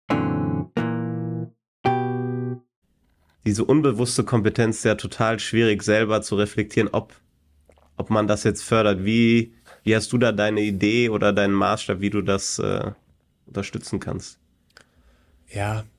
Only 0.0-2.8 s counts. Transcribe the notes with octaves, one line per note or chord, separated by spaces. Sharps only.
F#2 A#2 D3 E3 C4 C#4
A#2 E3 A#3
B2 G4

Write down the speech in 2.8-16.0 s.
diese unbewusste Kompetenz ist ja total schwierig selber zu reflektieren, ob, ob man das jetzt fördert. Wie, wie hast du da deine Idee oder deinen Maßstab, wie du das äh, unterstützen kannst. Ja,